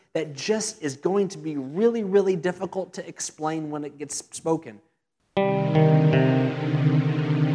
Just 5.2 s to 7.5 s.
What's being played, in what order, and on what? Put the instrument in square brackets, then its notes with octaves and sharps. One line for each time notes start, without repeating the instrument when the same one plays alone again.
[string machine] C3 D#3 [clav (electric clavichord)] G3
[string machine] D3 [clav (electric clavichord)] D#3
[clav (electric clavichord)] C3